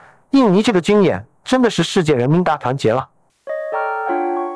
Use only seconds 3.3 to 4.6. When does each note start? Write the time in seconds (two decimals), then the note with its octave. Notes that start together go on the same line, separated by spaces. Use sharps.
3.47 C#5 D#5
3.72 A4 D5 G5 A#5 C#6 F6
4.06 D4 F4 C#5 F#5 G5
4.37 C#6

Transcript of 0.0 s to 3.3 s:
印尼这个军演真的是世界人民大团结了，